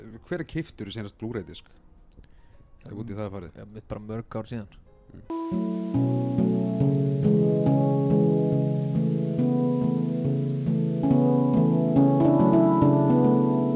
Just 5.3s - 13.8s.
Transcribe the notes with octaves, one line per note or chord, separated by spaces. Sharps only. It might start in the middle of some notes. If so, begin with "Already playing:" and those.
Already playing: E4
F#3 A3
B2 C#4
F#3 A3
C#3
E3 G#3
C#3 C#4
E3 G#3
C#3
E3 A3
C#3 B3
E3 A3
C#3
E3 A3
C#4
C#3 B3
E3 A3
C#3 C#4
E4
D4
F#3 A3
E4
C#3 D4
B3
A3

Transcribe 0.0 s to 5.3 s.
hver er kiftur í senast Blu-ray disk? Það er út í það að farið. Ja, mitt bara mörg ár síðan. Mm.